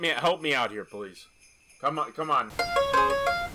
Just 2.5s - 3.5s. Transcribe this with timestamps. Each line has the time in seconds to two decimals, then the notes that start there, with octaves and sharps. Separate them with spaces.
2.59 F5
2.76 C#5
2.93 C#4 G#4 C5
3.10 C#5
3.27 F5